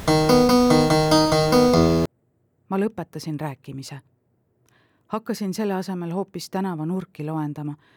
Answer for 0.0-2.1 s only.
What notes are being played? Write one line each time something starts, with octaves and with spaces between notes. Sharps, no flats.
D#3
B3
B3
D#3
D#3
D#4
D#3
B3
E2